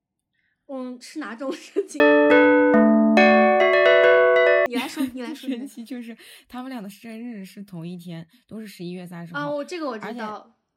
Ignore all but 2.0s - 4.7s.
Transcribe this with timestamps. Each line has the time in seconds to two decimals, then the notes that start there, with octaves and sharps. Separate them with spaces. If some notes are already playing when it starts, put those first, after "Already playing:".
Already playing: D4 A4 D5
2.30 D4 B4
2.74 A3
3.17 F#4 D5 F#5
3.60 F#4 E5
3.73 D5
3.86 B4 E5
4.03 F#4 B4 E5
4.36 E5
4.47 F#4 D5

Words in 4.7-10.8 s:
你来说，你来说。神奇就是他们俩的生日是同一天，都是十一月三十号。啊，我这个我知道。